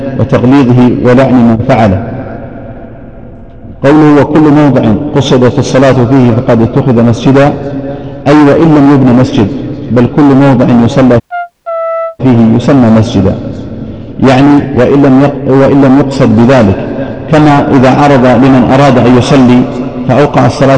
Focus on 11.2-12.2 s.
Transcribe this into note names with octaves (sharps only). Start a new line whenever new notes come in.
F5
E5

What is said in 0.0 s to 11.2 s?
وتغليظه ولعن من فعله. قوله وكل موضع قصدت الصلاة فيه فقد اتخذ مسجدا أي وإن لم يبنى مسجد بل كل موضع يصلى